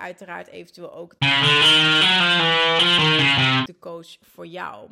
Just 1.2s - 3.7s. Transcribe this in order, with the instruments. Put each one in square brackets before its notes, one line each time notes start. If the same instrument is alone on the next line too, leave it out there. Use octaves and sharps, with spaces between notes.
[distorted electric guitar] C#3
D3
D#3
F#3
F3
E3
F3
D#3
C#3
C3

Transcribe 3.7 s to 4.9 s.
de coach voor jou.